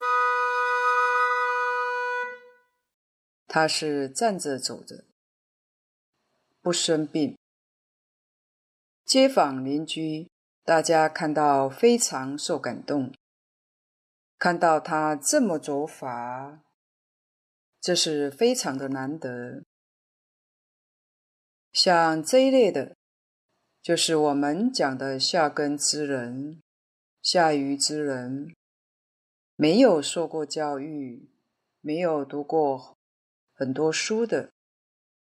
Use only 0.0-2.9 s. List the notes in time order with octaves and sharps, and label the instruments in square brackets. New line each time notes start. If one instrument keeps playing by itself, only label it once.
[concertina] B4 [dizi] D#6